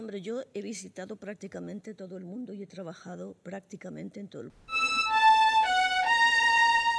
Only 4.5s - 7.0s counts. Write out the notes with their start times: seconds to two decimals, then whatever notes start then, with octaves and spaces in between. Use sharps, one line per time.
4.74 E6
5.12 A5
5.67 F#5
6.08 A#5